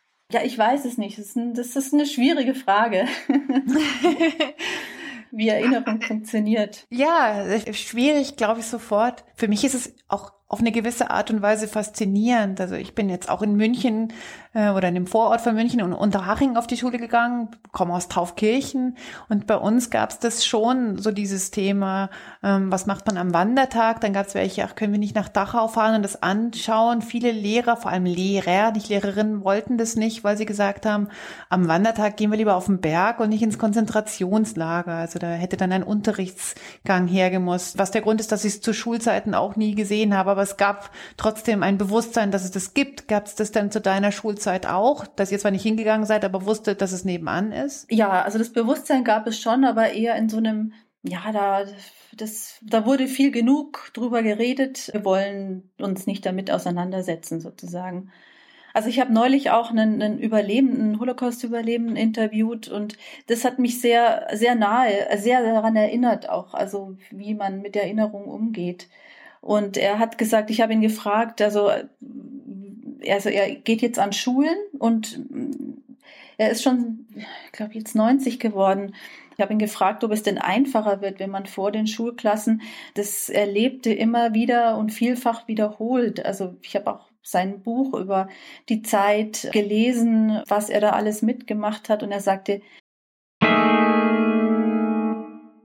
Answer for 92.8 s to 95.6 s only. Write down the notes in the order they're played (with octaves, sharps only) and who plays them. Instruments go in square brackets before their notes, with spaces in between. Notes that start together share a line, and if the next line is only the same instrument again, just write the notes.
[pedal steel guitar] A3 A#3 D#4 G#4 E5